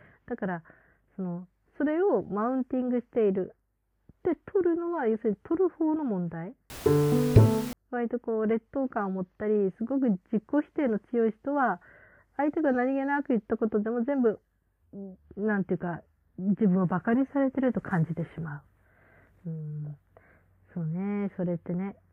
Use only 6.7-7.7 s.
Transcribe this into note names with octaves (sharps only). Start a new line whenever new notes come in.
D3
B3
A2 A3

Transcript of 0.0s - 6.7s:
だから、その、それをマウンティングしている。で、取るのは、要するに取る方の問題。